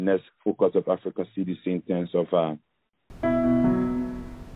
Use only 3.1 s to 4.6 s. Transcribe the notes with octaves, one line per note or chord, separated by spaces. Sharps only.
B2 E4
B2
F#3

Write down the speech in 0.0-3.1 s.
next focus of Africa CDC in terms of uh,